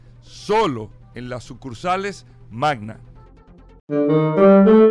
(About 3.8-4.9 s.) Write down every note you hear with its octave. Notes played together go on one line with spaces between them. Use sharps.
D3
D#3
G3
A3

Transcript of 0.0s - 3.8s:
solo en las sucursales Magna.